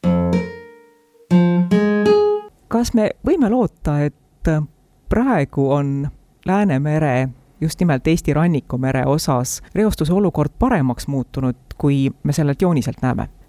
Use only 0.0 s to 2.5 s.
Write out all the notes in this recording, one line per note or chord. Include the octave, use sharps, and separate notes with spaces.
F2
A#4
F3
G#3
G#4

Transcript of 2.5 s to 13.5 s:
kas me võime loota, et praegu on Läänemere just nimelt Eesti rannikumere osas reostuse olukord paremaks muutunud, kui me sellelt jooniselt näeme?